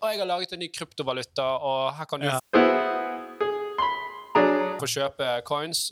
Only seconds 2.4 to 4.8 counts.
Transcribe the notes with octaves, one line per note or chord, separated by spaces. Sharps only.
B3 E4 F#4 G#4 C5
G#4
B5 C6
F#3 D4 G#4 A#5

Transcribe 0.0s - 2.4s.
jeg har laget en ny kryptovaluta, og her kan du Ja.